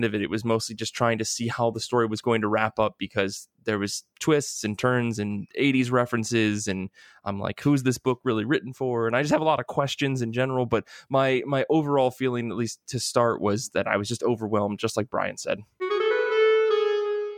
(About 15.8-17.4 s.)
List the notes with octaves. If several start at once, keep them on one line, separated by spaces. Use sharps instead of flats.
F#4
G#4
A4
B4
A4
G#4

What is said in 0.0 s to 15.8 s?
of it it was mostly just trying to see how the story was going to wrap up because there was twists and turns and 80s references and i'm like who's this book really written for? And i just have a lot of questions in general but my my overall feeling at least to start was that i was just overwhelmed just like brian said.